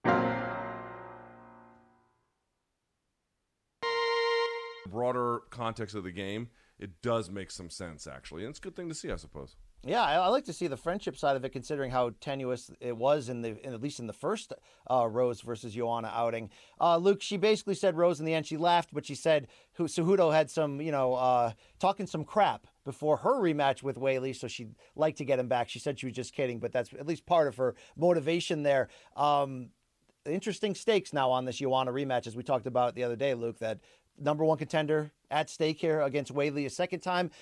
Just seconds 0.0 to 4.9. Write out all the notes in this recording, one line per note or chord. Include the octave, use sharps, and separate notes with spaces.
A#1 A#2 F#3 C4 F5
A#4 C6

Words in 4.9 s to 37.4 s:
broader context of the game, it does make some sense actually, and it's a good thing to see, I suppose. Yeah, I, like to see the friendship side of it, considering how tenuous it was in the, in, at least in the first uh, Rose versus Joanna outing. Uh, Luke, she basically said Rose in the end. She laughed, but she said Cejudo had some, you know, uh, talking some crap before her rematch with Weili, so she'd like to get him back. She said she was just kidding, but that's at least part of her motivation there. Um, interesting stakes now on this Joanna rematch, as we talked about the other day, Luke. That number one contender at stake here against Weili a second time.